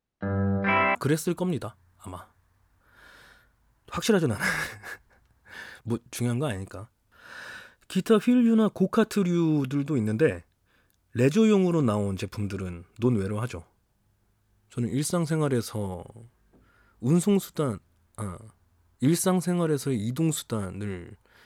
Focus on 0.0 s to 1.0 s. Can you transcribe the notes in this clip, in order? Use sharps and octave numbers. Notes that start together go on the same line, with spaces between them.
G2
G3 C4 E4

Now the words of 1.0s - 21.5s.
그랬을 겁니다. 아마 확실하진 않아. 뭐 중요한 거 아니니까. 기타 휠류나 고카트류들도 있는데 레저용으로 나온 제품들은 논외로 하죠. 저는 일상생활에서 운송수단, 아, 일상생활에서의 이동수단을